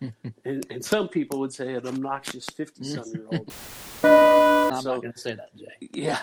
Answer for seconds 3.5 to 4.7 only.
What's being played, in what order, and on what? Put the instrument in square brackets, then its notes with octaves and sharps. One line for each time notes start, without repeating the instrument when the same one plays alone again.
[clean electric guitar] D4 D#5 [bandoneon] B4